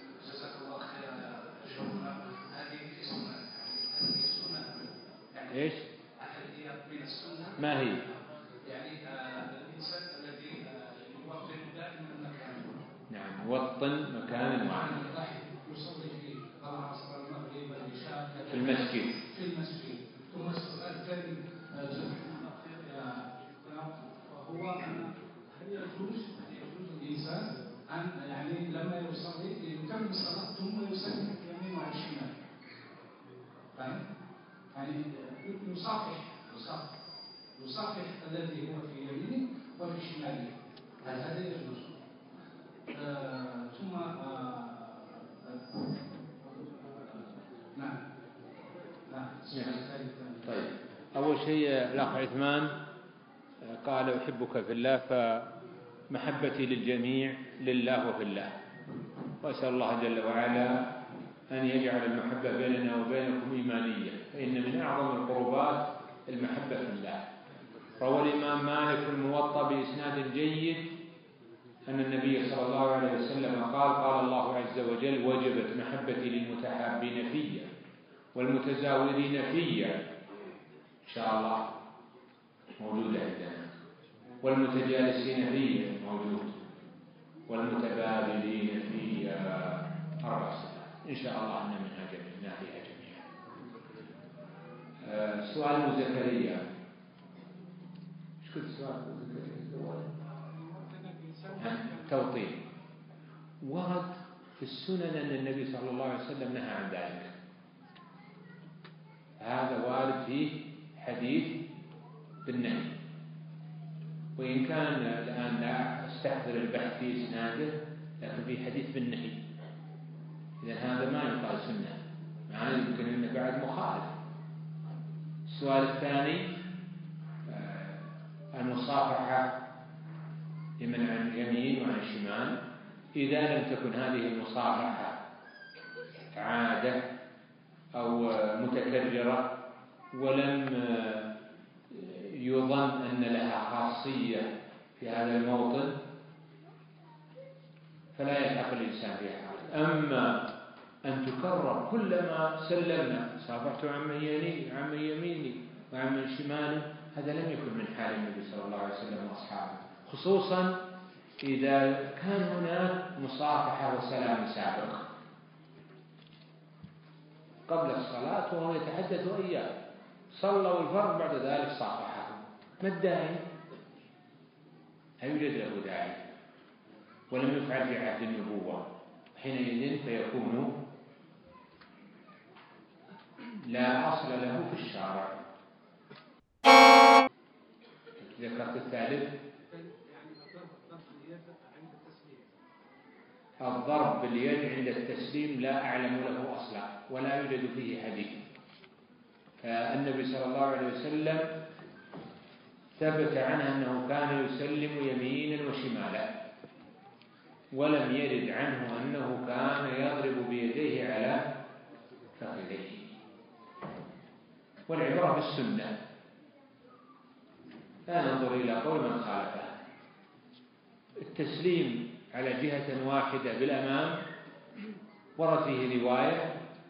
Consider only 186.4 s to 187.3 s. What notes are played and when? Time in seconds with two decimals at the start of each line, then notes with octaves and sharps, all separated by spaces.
186.65 A#3 C4 C#4 C#6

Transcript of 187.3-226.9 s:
ذكرت الثالث. الضرب باليد عند التسليم لا أعلم له أصلا ولا يوجد فيه حديث. فالنبي صلى الله عليه وسلم ثبت عنه أنه كان يسلم يمينا وشمالا ولم يرد عنه أنه كان يضرب بيديه على فخذيه والعبرة بالسنة. لا ننظر إلى قول من خالفه. التسليم على جهة واحدة بالأمام ورد فيه رواية